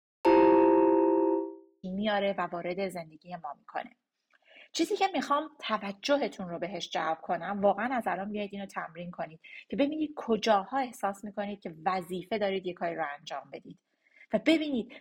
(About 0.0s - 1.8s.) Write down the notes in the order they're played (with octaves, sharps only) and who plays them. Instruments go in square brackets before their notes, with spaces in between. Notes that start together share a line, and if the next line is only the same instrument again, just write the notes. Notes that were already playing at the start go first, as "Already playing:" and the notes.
[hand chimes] E4 F4 G4 C5 A5 A#5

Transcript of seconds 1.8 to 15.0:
میاره و وارد زندگی ما می‌کنه. چیزی که می‌خوام توجهتون رو بهش جلب کنم واقعا از الان بیاید اینو تمرین کنید که ببینید کجاها احساس می‌کنید که وظیفه دارید یه کاری رو انجام بدید و ببینید